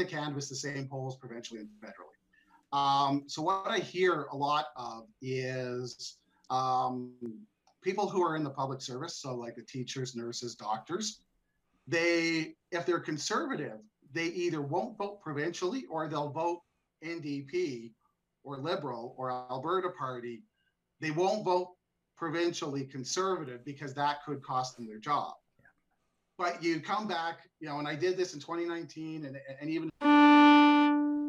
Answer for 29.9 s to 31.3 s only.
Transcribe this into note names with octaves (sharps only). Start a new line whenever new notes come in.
D4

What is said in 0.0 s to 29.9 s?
to canvass the same polls provincially and federally. Um, so what I hear a lot of is um, people who are in the public service, so like the teachers, nurses, doctors. They, if they're conservative, they either won't vote provincially or they'll vote NDP or Liberal or Alberta Party they won't vote provincially conservative because that could cost them their job. But you come back, you know, and I did this in 2019 and, and even